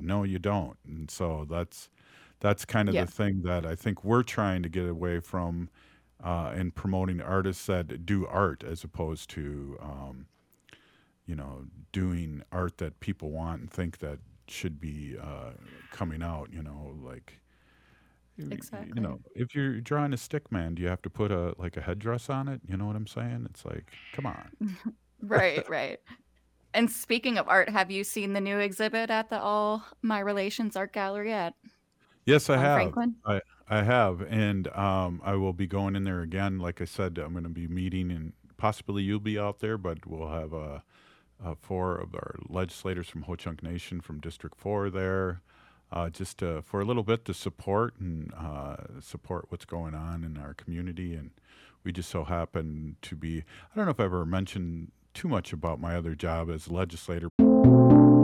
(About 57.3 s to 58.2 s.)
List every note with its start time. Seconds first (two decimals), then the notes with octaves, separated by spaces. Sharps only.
57.39 A3 C4
57.64 B2 C4
57.90 A3 D4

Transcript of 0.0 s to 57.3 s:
No, you don't. And so that's that's kind of Yeah. the thing that I think we're trying to get away from uh, in promoting artists that do art as opposed to. Um, you know, doing art that people want and think that should be uh, coming out. You know, like Exactly. You know, if you're drawing a stick man, do you have to put a like a headdress on it? You know what I'm saying? It's like, come on. right, right. And speaking of art, have you seen the new exhibit at the All My Relations Art Gallery at Yes, I have. Franklin? I I have, and um, I will be going in there again. Like I said, I'm going to be meeting, and possibly you'll be out there, but we'll have uh, uh, four of our legislators from Ho Chunk Nation from District Four there, uh, just uh, for a little bit to support and uh, support what's going on in our community. And we just so happen to be. I don't know if I ever mentioned too much about my other job as legislator,